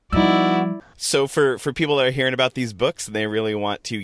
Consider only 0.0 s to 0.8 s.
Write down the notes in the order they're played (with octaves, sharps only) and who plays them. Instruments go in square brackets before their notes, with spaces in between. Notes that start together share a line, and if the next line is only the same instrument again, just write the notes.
[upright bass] F3 G3 [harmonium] B3 F#4 [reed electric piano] D#4 E6 [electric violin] E4 D5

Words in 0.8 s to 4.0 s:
So for for people that are hearing about these books and they really want to